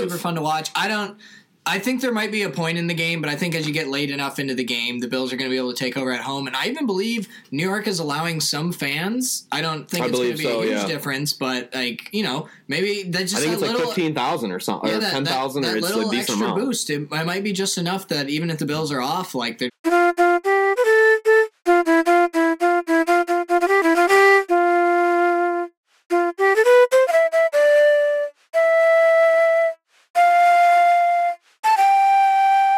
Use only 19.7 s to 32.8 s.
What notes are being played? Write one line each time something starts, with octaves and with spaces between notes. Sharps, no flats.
E4
F4
F4
G4
B4
A4
A4
F4
E4
F4
E4
F4
E4
F4
F4
F4
F4
G4
E4
F4
G4
F4
F4
G4
A4
B4
C5
F5
E5
E5
D5
E5
F5
A5
G5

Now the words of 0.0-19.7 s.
super fun to watch. I don't. I think there might be a point in the game, but I think as you get late enough into the game, the Bills are going to be able to take over at home. And I even believe New York is allowing some fans. I don't think I it's going to believe be a huge yeah. difference, but like you know, maybe that's just I think that it's like little fifteen thousand or something, yeah, or that, ten thousand, that, or that it's little a decent extra amount. boost. It, it might be just enough that even if the Bills are off, like they're